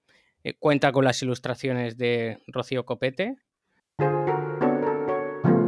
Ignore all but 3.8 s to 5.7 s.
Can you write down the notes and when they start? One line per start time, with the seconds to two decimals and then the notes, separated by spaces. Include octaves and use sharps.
3.99 D3 F4 G#4 C5
4.27 F#4 A4 A#4
4.61 B3 C4 D4 F#4 A4 C#5
4.83 A4 A#4
5.08 F#4 C#5
5.44 C#3 F3 G3 A3 B3 F4